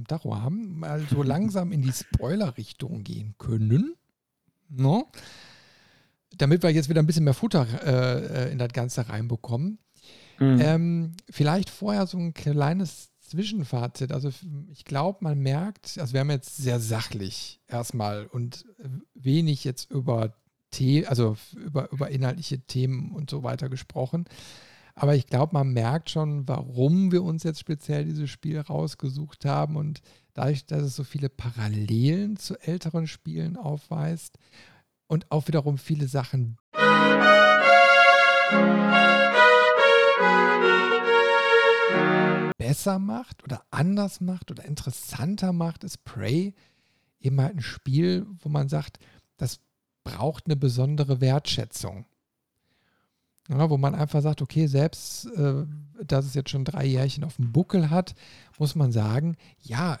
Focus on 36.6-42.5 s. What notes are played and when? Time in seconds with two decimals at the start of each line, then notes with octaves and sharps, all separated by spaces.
36.76 D#3 G#3 C#4 B4 D#5
37.19 D#5 F#5
37.62 C#5 F5
38.48 F3 G#3 C#4
38.91 C#5 F5
39.34 B4 D#5
39.77 A#4 C#5
40.19 F#3 B3 G#4 B4
40.62 F#4 A#4
41.04 A#4 C#5
41.90 D#3 F#3 A#3